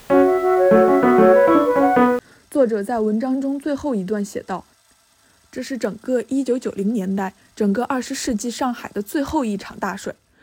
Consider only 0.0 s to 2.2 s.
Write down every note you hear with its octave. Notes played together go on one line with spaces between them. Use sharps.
C#4 F#4
E5
F#4
C#5
A3 F#4
C#4 E5
B3 F#4
A3 C#5
B4
E4 C#6
D4
B4
C#4
F#5
B3 B4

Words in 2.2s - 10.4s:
作者在文章中最后一段写道：“这是整个1990年代、整个20世纪上海的最后一场大水。